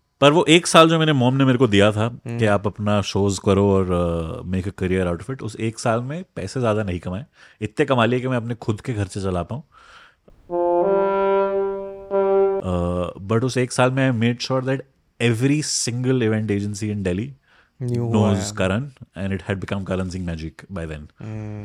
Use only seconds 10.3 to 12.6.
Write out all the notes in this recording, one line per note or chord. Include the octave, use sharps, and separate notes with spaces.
F3
G3
G3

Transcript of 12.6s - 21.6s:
बट उस एक साल में I made sure that every single event agency in Delhi knows Karan, and it had become Karan Singh Magic by then.